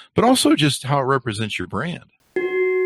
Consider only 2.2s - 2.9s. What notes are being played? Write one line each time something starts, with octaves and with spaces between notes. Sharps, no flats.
F#4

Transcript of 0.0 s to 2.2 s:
but also just how it represents your brand.